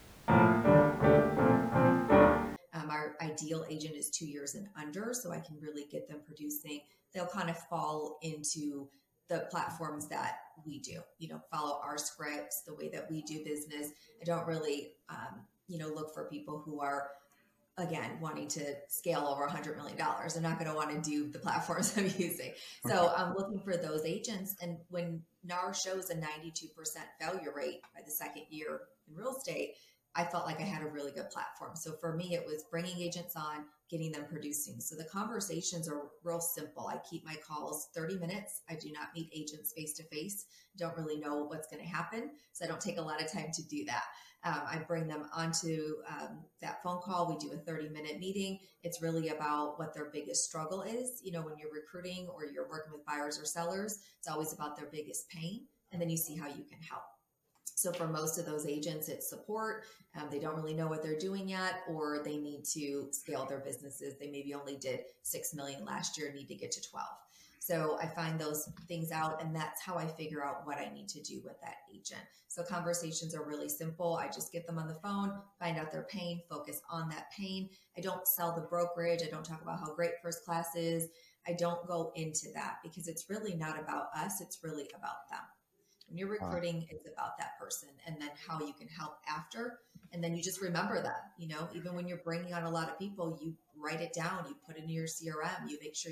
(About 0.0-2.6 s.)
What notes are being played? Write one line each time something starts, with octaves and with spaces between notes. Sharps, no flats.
A2 F3 A#3
D#2 D3 G3 D4
D#2 D3 A3 D4 G4
A#2 F3 A3 C4
A#2 F3 C4
D#2 D#3 G3 D4 A4